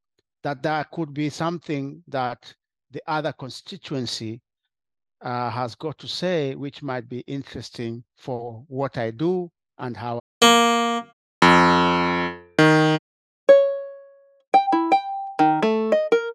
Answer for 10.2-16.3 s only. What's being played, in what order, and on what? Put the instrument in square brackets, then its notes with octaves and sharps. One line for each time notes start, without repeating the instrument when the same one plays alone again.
[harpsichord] A#3
[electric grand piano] F2
D#3
[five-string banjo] C#5
G5
E4
G5
D#3
A3
D#5
A#4